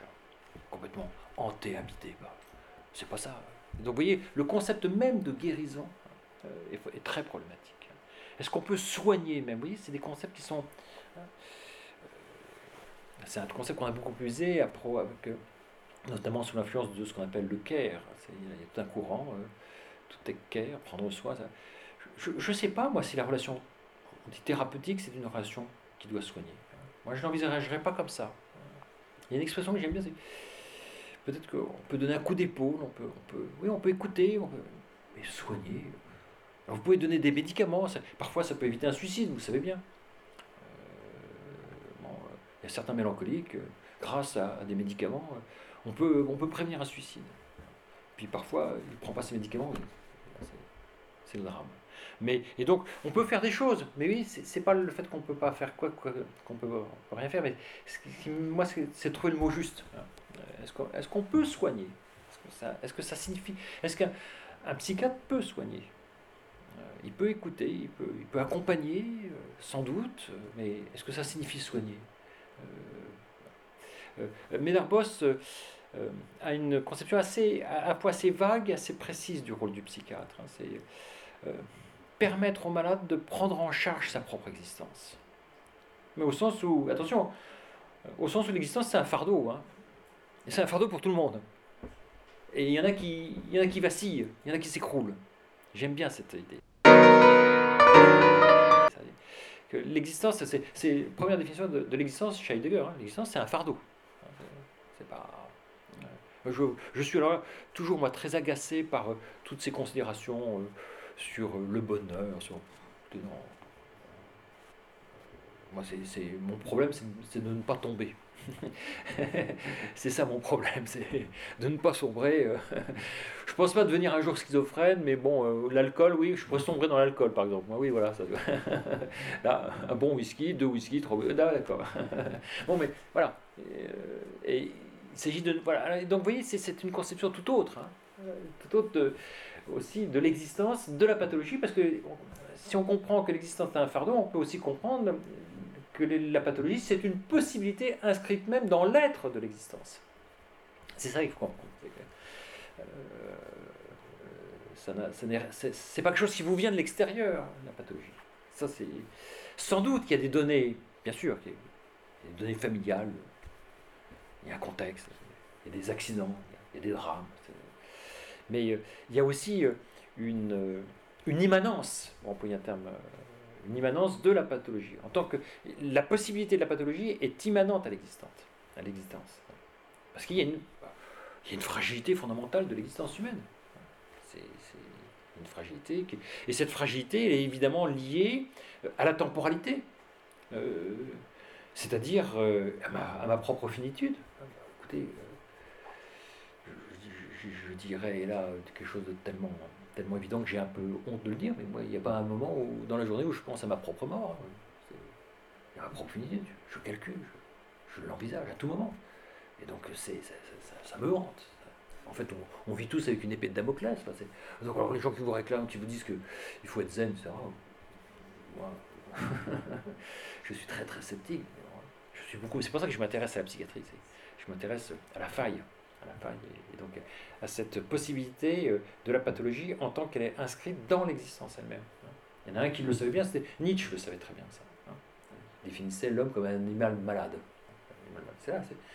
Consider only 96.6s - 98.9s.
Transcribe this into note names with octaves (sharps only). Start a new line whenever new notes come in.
D#3 F#3 B3 D#4 A#4
A#4
B4
D5
B4
D#3 F#3 D4 A#4
B4
D#5
D5
D6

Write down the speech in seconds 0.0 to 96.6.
Hein complètement hanté, habité. Bah, c'est pas ça. Donc vous voyez, le concept même de guérison euh, est, très problématique. Est-ce qu'on peut soigner même? Vous voyez, c'est des concepts qui sont... Euh, c'est un concept qu'on a beaucoup usé euh, notamment sous l'influence de ce qu'on appelle le care. Il y a tout un courant, tout est care, prendre soin. Je ne sais pas, moi, si la relation thérapeutique, c'est une relation qui doit soigner. Moi, je n'envisagerais pas comme ça. Il y a une expression que j'aime bien, c'est peut-être qu'on peut donner un coup d'épaule, on peut, on peut, oui, on peut écouter, on peut, mais soigner. vous pouvez donner des médicaments, parfois ça peut éviter un suicide, vous savez bien. Euh, euh, il y a certains mélancoliques, euh, grâce à, des médicaments, on peut, on peut prévenir un suicide. Puis parfois, il ne prend pas ses médicaments, c'est le drame. Mais, et donc, on peut faire des choses, mais oui, c'est pas le fait qu'on peut pas faire quoi, qu'on peut, rien faire, mais moi, c'est trouver le mot juste. Est-ce qu'on peut soigner? Est-ce que, ça, signifie Est-ce qu'un psychiatre peut soigner? Euh, Il peut écouter, il peut, accompagner, euh, sans doute, mais est-ce que ça signifie soigner? Euh, Ménarbos a une conception assez, à la fois assez vague, assez précise du rôle du psychiatre. Hein. C'est permettre au malade de prendre en charge sa propre existence. Mais au sens où, attention, au sens où l'existence c'est un fardeau. Hein. C'est un fardeau pour tout le monde. Et il y en a qui, il y en a qui vacillent, il y en a qui s'écroulent. J'aime bien cette idée.